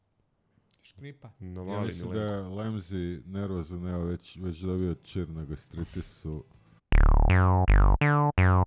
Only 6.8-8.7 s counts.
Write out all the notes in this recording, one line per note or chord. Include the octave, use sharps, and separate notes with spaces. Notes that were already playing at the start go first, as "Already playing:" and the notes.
D1
F#2
G1
D3
F#2